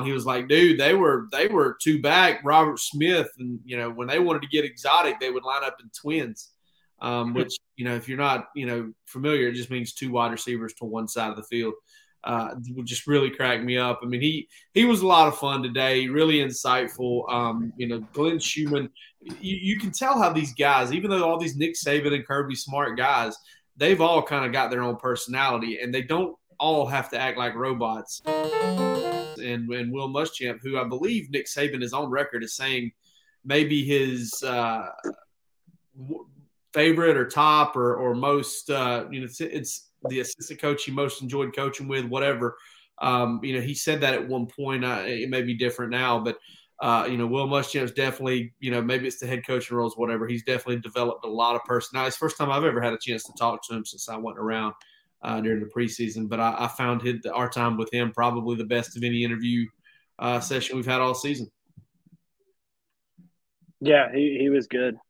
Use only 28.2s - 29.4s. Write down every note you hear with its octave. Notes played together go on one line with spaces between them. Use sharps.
D#3 D#4
D#3
A4
F#3
C4 A4
D#3
F4
D#3